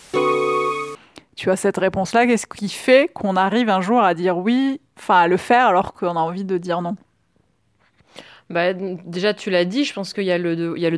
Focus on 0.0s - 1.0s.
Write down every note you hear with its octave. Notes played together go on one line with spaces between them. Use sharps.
D3 C4 F#4 B4 F#5 C#6 D#6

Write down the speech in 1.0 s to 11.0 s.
tu as cette réponse-là. Qu'est-ce qui fait qu'on arrive un jour à dire oui, enfin à le faire alors qu'on a envie de dire non? Bah, déjà, tu l'as dit, je pense qu'il y, a le il y a le